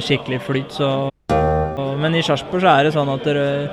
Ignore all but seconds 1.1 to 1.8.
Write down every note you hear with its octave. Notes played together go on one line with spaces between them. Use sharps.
D#2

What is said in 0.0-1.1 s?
skikkelig flyt. Så,